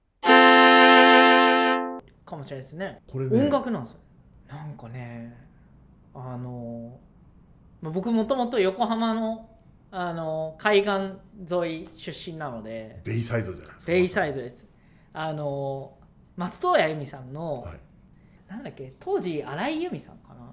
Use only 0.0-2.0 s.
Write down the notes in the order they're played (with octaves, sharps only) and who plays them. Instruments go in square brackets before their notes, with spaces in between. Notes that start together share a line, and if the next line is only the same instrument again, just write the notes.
[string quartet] C4 F4 A4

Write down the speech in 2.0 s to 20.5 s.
かもしれないですね。これね。音楽なんですよ。なんかねあの、まあ、僕もともと横浜のあの海岸沿い出身なのでベイサイドじゃないですか。ベイサイドです。あの松任谷由実さんの、はい、なんだっけ当時荒井由実さんかな。